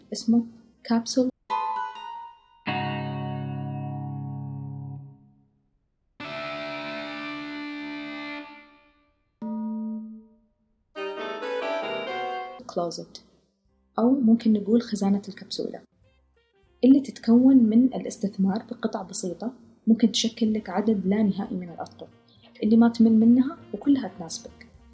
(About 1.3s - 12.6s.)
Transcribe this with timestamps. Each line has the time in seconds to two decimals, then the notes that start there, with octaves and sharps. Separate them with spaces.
1.50 B4 A5 C6 D#6
1.76 B4
1.95 A#5
2.67 G#2 C#3 D#4 F#4
6.21 D4 E5
9.42 A3
10.95 G3 D#4
11.17 E2 G3 A3 D#4 A4
11.42 C#4 A4 B4
11.62 C#4 D4 E4 G4
11.82 D#2 C3 E3 G#3 A#4
12.07 B3 F#4 C5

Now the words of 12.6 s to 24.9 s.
كلوزت أو ممكن نقول خزانة الكبسولة. اللي تتكون من الاستثمار بقطع بسيطة ممكن تشكل لك عدد لا نهائي من الأطقم. اللي ما تمل منها وكلها تناسبك.